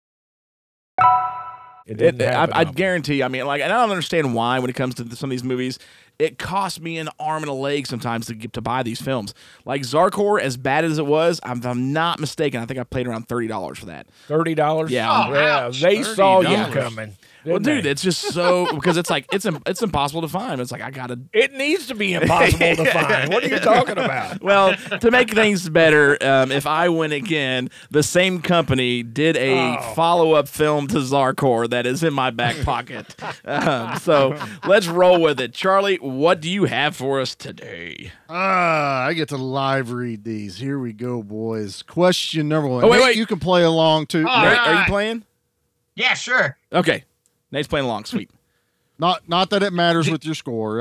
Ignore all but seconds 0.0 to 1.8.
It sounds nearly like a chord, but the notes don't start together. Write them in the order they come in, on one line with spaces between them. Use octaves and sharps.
F#5 E6 B5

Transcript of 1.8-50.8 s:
It it, didn't happen. I, I guarantee. I mean, like, and I don't understand why when it comes to some of these movies, it cost me an arm and a leg sometimes to get to buy these films. Like Zarkorr, as bad as it was, I'm, if I'm not mistaken, I think I played around thirty dollars for that. Thirty dollars. Yeah. yeah. They saw you coming. Well, dude, they? it's just so because it's like it's it's impossible to find. It's like I gotta. It needs to be impossible to find. What are you talking about? Well, to make things better, um, if I win again, the same company did a Oh. follow up film to Zarkorr that is in my back pocket. um, so let's roll with it. Charlie, what do you have for us today? Ah, I get to live read these. Here we go, boys. Question number one. Oh, wait, Nate, wait. You can play along too. All Nate, right. are you playing? Yeah, sure. Okay. Nate's playing along. Sweet. Not not that it matters with your score.